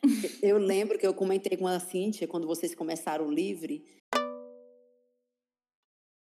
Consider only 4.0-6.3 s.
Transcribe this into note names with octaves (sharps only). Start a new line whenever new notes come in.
B3 D5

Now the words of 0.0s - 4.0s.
Eu lembro que eu comentei com a Cíntia quando vocês começaram o Livre,